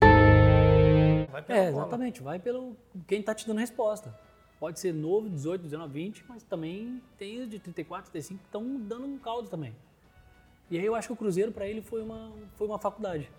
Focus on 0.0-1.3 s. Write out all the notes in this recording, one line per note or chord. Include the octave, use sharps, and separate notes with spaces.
G#1 D#2 G#2 D#3 A4 C5